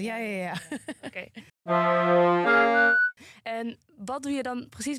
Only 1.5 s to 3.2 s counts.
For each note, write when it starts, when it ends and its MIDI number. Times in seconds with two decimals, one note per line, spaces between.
1.68 2.38 53
1.68 2.19 76
2.45 2.87 58
2.45 2.87 61
2.45 2.65 68
2.45 2.87 77
2.75 3.05 90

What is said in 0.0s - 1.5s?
Ja, ja, ja. Oké.